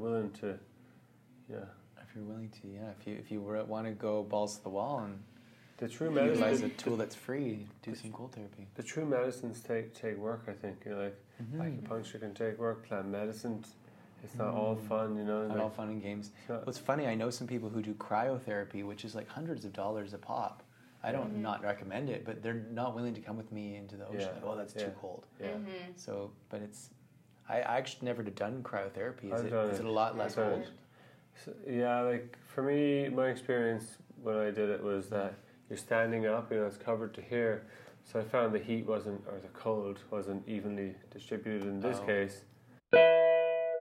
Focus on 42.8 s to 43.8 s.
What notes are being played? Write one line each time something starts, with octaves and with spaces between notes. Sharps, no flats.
B4 E5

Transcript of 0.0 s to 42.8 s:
willing to, yeah, If you're willing to, yeah. If you if you want to go balls to the wall and the true utilize medicine, a tool that's free, do some cold therapy. the true medicines take take work. I think you know, like mm-hmm. acupuncture can take work, plant medicine. It's not all mm. fun, you know. Not like- all fun and games. It's not- Well, it's funny. I know some people who do cryotherapy, which is like hundreds of dollars a pop. I don't mm-hmm. not recommend it, but they're not willing to come with me into the ocean. Yeah, Like, oh, that's yeah. too cold. yeah. Mm-hmm. So, but it's. I I actually never done cryotherapy. Is I've it, done is it. it a lot less cold? It. So, yeah, like for me, my experience when I did it was that you're standing up, you know, it's covered to here. So I found the heat wasn't, or the cold wasn't evenly distributed. In this Oh. case,